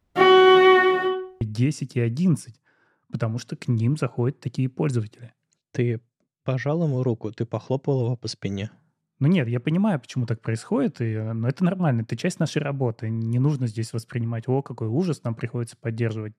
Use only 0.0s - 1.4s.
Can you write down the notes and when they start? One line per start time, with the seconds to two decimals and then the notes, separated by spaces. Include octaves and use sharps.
0.17 F#4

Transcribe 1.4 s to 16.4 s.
E10 и 11, потому что к ним заходят такие пользователи. Ты пожал ему руку, ты похлопал его по спине. Ну нет, я понимаю, почему так происходит, и, но это нормально, это часть нашей работы. Не нужно здесь воспринимать, о, какой ужас, нам приходится поддерживать.